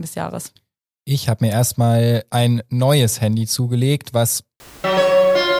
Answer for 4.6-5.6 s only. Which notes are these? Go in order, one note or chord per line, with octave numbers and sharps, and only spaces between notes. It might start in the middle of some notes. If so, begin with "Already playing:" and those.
F#3
C#5
F4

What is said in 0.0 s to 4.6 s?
des Jahres? Ich habe mir erstmal ein neues Handy zugelegt, was